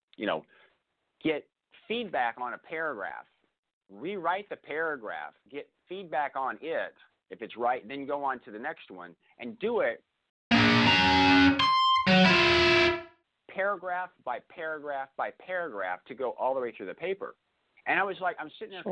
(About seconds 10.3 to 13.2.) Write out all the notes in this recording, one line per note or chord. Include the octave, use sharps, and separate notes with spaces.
A#3 D4
C#4 A#5
C6
F#3
E4 F4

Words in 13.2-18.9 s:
paragraph by paragraph by paragraph to go all the way through the paper. And I was like, I'm sitting there sure.